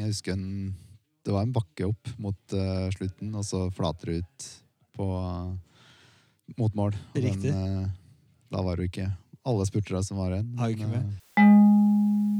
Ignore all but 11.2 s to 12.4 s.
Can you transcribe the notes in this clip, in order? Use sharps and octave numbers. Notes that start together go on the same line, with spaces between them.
G#3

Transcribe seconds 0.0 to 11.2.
Jeg husker en, det var en bakke opp mot uh, slutten, og så flater det ut på, mot mål. Riktig. Men, uh, da var det jo ikke alle spurtere som var igjen. Har ikke med.